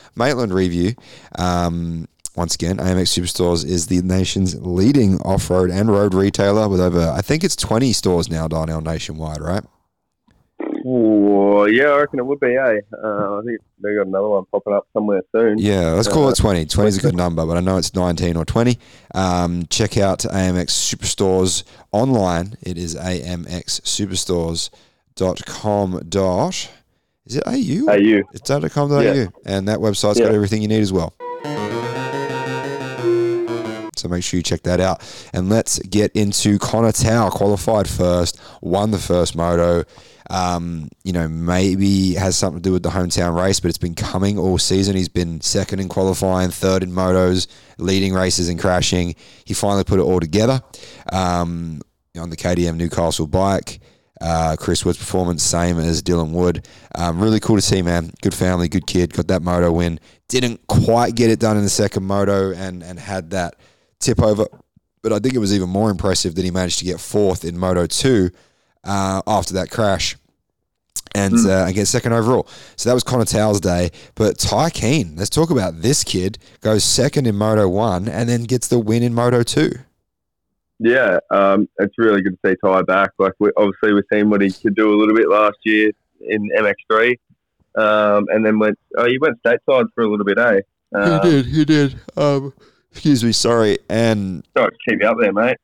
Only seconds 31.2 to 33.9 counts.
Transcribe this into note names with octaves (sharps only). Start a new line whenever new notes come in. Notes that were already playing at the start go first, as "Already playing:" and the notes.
Already playing: B4
D3 A#4
G#2
A#2
B2
C3
C#3
C3
C3
C#3
C3
B2 F4
A#2 E4
A2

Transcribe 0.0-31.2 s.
Maitland review. Um, once again, AMX Superstores is the nation's leading off road and road retailer with over, I think it's 20 stores now, Darnell, nationwide, right? Oh, yeah, I reckon it would be, eh? Uh, I think they got another one popping up somewhere soon. Yeah, let's call Uh, it 20. 20 is a good number, but I know it's 19 or 20. Um, check out AMX Superstores online. It is amxsuperstores.com dot com dot Is it AU? AU. It's data.com.au. Yeah. And that website's got everything you need as well.